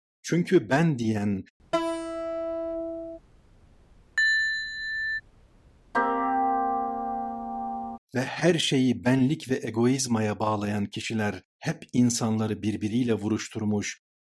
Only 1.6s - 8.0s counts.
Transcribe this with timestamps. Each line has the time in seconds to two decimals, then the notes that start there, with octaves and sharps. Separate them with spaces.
1.73 E4
4.18 A6
5.95 A#3 C4 G4